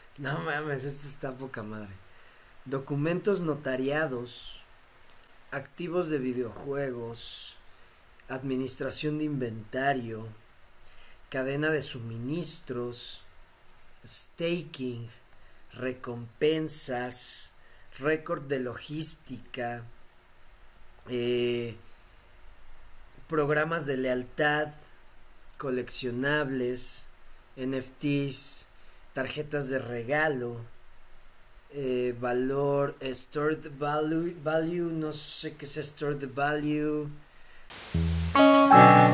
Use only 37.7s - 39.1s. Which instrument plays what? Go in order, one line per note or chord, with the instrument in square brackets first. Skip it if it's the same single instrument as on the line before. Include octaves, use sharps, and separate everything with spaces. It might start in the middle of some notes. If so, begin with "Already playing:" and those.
[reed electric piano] E2
[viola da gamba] C#4 [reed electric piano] D#5 C#6
[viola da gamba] B2 D3 F#3 [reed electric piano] G5 G#5 E6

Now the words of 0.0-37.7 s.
No mames, esto está poca madre. Documentos notariados. Activos de videojuegos. Administración de inventario. Cadena de suministros. Staking. Recompensas. Récord de logística. Eh, programas de lealtad coleccionables, NFTs, tarjetas de regalo, eh, valor, stored value, value, no sé qué es stored value,